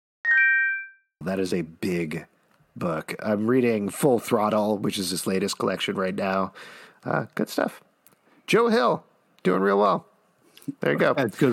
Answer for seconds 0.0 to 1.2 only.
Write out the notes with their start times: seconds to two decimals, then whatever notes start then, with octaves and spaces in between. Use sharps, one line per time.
0.25 A#6
0.31 G6
0.38 D7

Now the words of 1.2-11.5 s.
That is a big book. I'm reading Full Throttle, which is his latest collection right now. Uh, good stuff. Joe Hill doing real well. There you go. That's good.